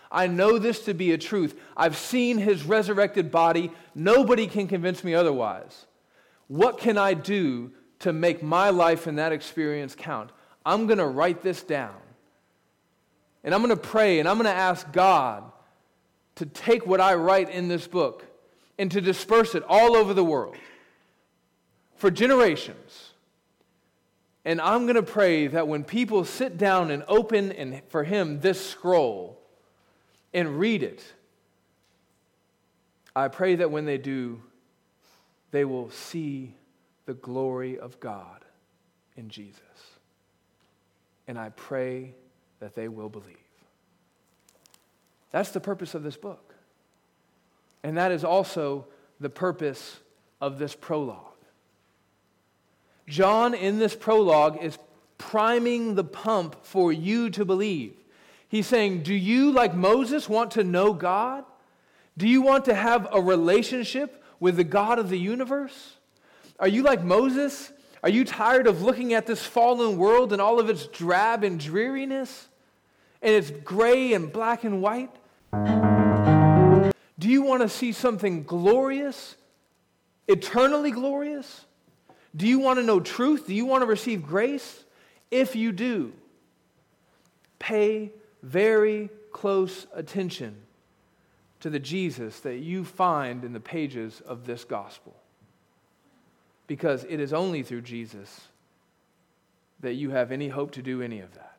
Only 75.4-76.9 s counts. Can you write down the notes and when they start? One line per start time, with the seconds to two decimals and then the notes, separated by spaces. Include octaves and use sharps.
75.53 G#2
75.68 A3
75.83 G#2
75.98 G#2
76.12 G#2
76.27 D#3
76.42 D#3
76.56 F#3
76.71 G3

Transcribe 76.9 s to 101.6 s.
Do you want to see something glorious, eternally glorious? Do you want to know truth? Do you want to receive grace? If you do, pay very close attention to the Jesus that you find in the pages of this gospel. Because it is only through Jesus that you have any hope to do any of that.